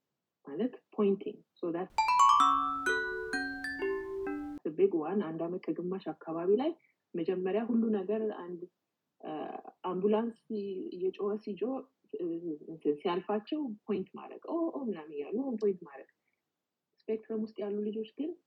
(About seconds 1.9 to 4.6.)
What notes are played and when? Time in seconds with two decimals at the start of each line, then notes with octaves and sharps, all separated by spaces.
1.98 A5
2.08 B5
2.19 C#6
2.29 D6
2.40 C#4 E6
2.86 F#4 A4 F#6
3.33 C#4 G6
3.64 A6
3.79 E4 G4
4.27 D4